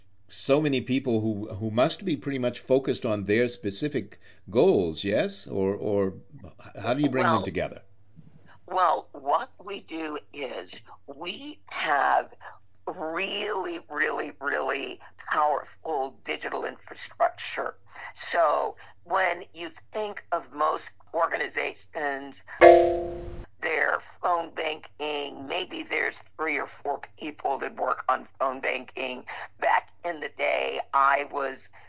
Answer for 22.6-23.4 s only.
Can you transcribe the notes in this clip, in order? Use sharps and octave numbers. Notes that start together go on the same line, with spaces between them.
F4 B4 C5 D5 E5 F5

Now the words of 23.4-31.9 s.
their phone banking, maybe there's three or four people that work on phone banking. Back in the day, I was